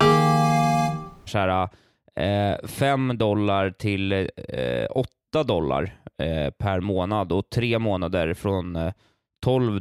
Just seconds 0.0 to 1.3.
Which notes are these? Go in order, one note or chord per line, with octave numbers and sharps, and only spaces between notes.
D#3 F3 A#3 G4 G#4 F5 G#5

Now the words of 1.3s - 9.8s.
så här 5 dollar till uh, 8 dollar eh, per månad och tre månader från eh, 12